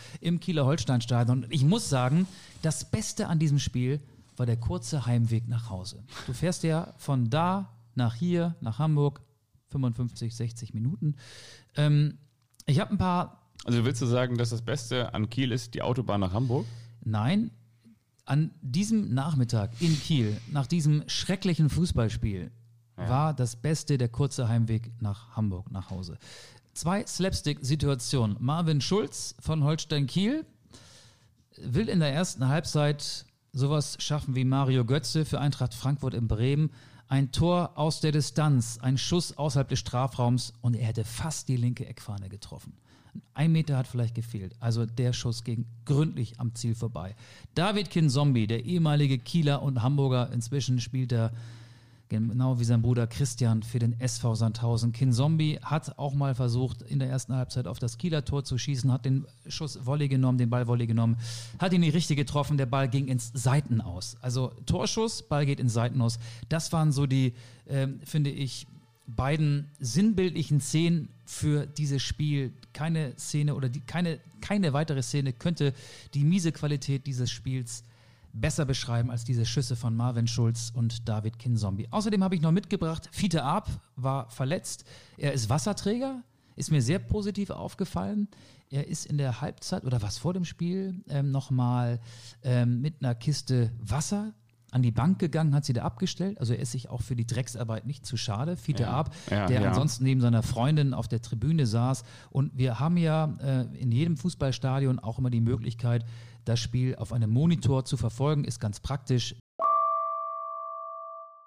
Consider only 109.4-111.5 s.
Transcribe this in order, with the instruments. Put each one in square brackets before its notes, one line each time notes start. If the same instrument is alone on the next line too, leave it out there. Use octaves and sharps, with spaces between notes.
[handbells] E5 C#6 D6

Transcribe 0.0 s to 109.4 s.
im Kieler Holstein-Stadion. Und ich muss sagen, das Beste an diesem Spiel war der kurze Heimweg nach Hause. Du fährst ja von da nach hier, nach Hamburg, 55, 60 Minuten. Ähm, ich habe ein paar Also willst du sagen, dass das Beste an Kiel ist die Autobahn nach Hamburg? Nein, an diesem Nachmittag in Kiel, nach diesem schrecklichen Fußballspiel, war das Beste der kurze Heimweg nach Hamburg, nach Hause. Zwei Slapstick-Situationen. Marvin Schulz von Holstein Kiel will in der ersten Halbzeit sowas schaffen wie Mario Götze für Eintracht Frankfurt in Bremen. Ein Tor aus der Distanz, ein Schuss außerhalb des Strafraums und er hätte fast die linke Eckfahne getroffen. Ein Meter hat vielleicht gefehlt. Also der Schuss ging gründlich am Ziel vorbei. David Kinzombie, der ehemalige Kieler und Hamburger, inzwischen spielt er genau wie sein Bruder Christian für den SV Sandhausen. Kinzombie hat auch mal versucht, in der ersten Halbzeit auf das Kieler Tor zu schießen, hat den Schuss Volley genommen, den Ball Volley genommen, hat ihn nicht richtig getroffen, der Ball ging ins Seiten aus. Also Torschuss, Ball geht ins Seiten aus. Das waren so die, ähm, finde ich, beiden sinnbildlichen Szenen für dieses Spiel. Keine Szene oder die, keine, keine weitere Szene könnte die miese Qualität dieses Spiels besser beschreiben als diese Schüsse von Marvin Schulz und David Kinzombie. Außerdem habe ich noch mitgebracht, Fiete Arp war verletzt. Er ist Wasserträger, ist mir sehr positiv aufgefallen. Er ist in der Halbzeit oder was vor dem Spiel ähm, nochmal ähm, mit einer Kiste Wasser an die Bank gegangen, hat sie da abgestellt. Also er ist sich auch für die Drecksarbeit nicht zu schade. Fiete Arp, Ja, der ja. ansonsten neben seiner Freundin auf der Tribüne saß. Und wir haben ja äh, in jedem Fußballstadion auch immer die Möglichkeit, das Spiel auf einem Monitor zu verfolgen, ist ganz praktisch.